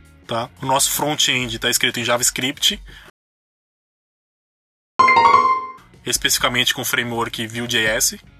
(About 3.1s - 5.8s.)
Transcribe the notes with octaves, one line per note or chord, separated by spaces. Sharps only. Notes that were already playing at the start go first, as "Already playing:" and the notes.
C6
C7
A#5
C#6
C6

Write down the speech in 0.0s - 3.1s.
tá? O nosso front-end tá escrito em JavaScript,